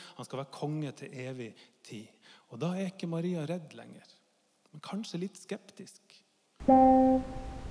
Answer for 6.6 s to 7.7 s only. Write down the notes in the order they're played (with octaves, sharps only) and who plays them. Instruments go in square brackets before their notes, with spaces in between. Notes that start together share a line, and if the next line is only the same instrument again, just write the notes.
[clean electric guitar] C4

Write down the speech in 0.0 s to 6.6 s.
Han skal være konge til evig tid. Og da er ikke Maria redd lenger, men kanskje litt skeptisk.